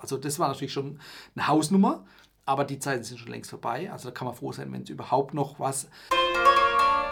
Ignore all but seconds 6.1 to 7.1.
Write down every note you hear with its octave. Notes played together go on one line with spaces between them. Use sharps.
F4 C5
A#3
C#5
A#3
D4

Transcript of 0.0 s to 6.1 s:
Also das war natürlich schon eine Hausnummer. Aber die Zeiten sind schon längst vorbei. Also da kann man froh sein, wenn es überhaupt noch was